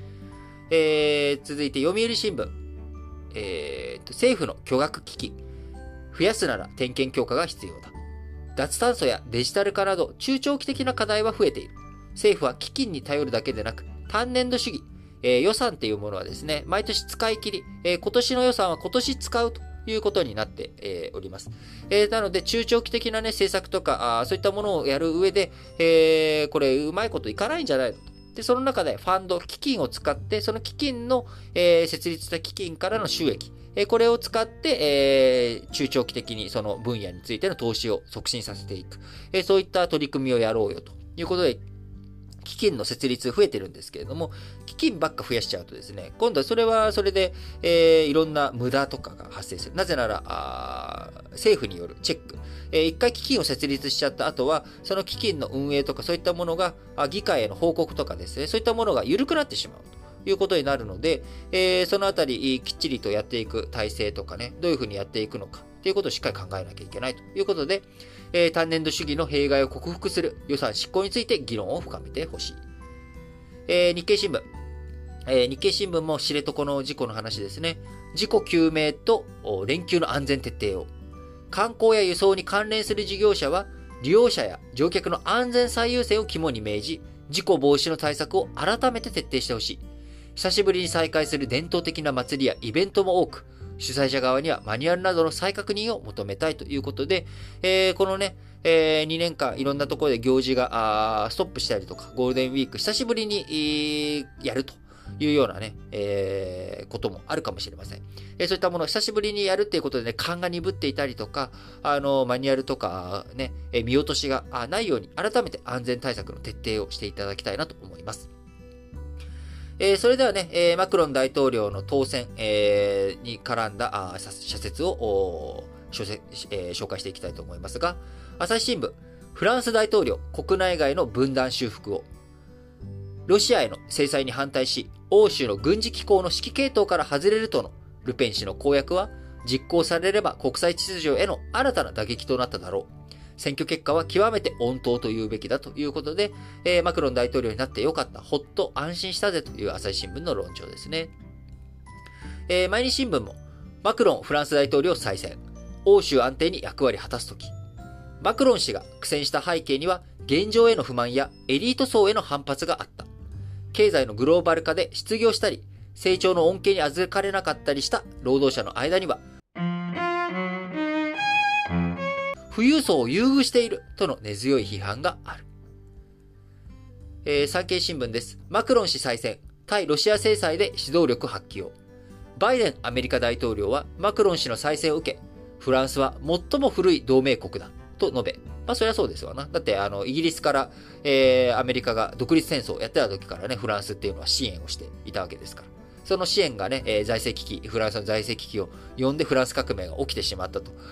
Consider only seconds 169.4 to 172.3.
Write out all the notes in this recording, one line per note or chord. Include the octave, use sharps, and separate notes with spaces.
F3
F4
F#3
D#4
G#5
F2
C#5